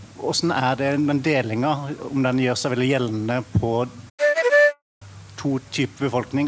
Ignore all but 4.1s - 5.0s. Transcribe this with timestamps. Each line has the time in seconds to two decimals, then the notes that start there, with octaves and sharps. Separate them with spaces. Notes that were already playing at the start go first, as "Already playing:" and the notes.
4.20 D5
4.35 E5
4.43 B4
4.51 D5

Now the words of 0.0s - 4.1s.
Hvordan er det den delinga, om den gjør seg veldig gjeldende på